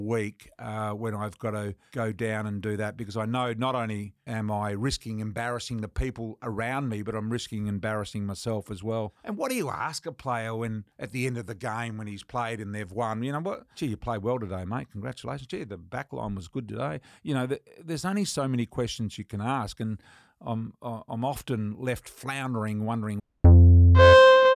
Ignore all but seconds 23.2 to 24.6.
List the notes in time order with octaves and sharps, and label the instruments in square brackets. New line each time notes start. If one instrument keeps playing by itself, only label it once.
[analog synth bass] F2
[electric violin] C5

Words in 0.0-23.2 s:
week uh, when I've got to go down and do that because I know not only am I risking embarrassing the people around me, but I'm risking embarrassing myself as well. And what do you ask a player when at the end of the game when he's played and they've won? You know what? Gee, you played well today, mate. Congratulations. Gee, the back line was good today. You know, the, there's only so many questions you can ask, and I'm I'm often left floundering, wondering